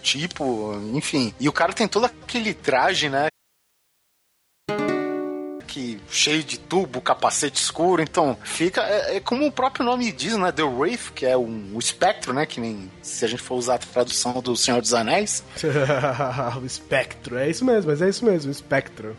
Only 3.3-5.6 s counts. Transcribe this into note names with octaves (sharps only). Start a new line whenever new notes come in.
G#3
D4
F#4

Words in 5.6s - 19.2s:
Que cheio de tubo, capacete escuro. Então, fica. É, é como o próprio nome diz, né? The Wraith, que é um, o espectro, né? Que nem se a gente for usar a tradução do Senhor dos Anéis. o espectro. É isso mesmo, mas é isso mesmo, o espectro.